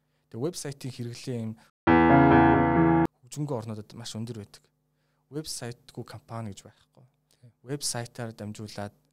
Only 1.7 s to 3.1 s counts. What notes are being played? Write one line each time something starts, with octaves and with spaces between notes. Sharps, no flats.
E2
C#3
E2
E2
E3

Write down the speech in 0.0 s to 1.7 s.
Тэгээ вебсайтын хэрэглээ юм